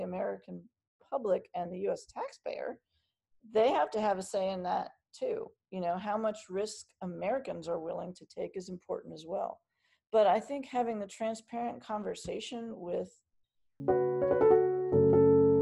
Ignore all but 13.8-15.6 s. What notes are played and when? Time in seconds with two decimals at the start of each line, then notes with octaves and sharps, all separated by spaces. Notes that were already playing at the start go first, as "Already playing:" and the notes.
Already playing: C#3 A3 C#4
13.88 F#4 B4
14.22 C#5
14.31 B4
14.41 A4
14.50 F#4
14.92 F#2 C#3 A3 C#4 A4
15.13 A4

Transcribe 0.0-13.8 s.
american public and the us taxpayer they have to have a say in that too. You know how much risk americans are willing to take is important as well. But i think having the transparent conversation with